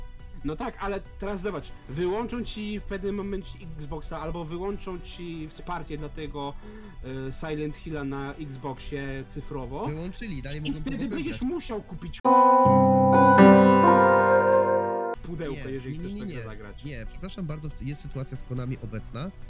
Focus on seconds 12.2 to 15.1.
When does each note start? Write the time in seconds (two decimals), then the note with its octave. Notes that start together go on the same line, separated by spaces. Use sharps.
12.24 B3 C4
12.65 G2 C3
13.12 C#4 B4 F#5
13.38 G3 C4
13.83 F4 A#4 C5